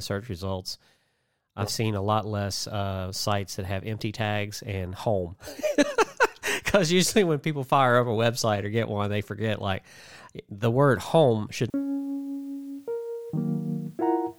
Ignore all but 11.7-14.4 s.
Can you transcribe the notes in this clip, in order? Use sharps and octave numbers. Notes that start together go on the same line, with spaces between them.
C#4
A#4
D#3 F#3 A#3
E4 F4 A#4 F#5 A#5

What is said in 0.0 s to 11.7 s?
search results, I've seen a lot less uh sites that have empty tags and home. Cuz usually when people fire up a website or get one, they forget like the word home should